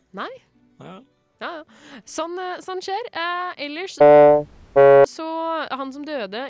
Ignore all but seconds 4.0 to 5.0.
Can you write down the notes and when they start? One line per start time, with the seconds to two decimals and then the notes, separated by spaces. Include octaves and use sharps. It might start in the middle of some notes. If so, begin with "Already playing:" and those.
Already playing: D3
4.76 C#3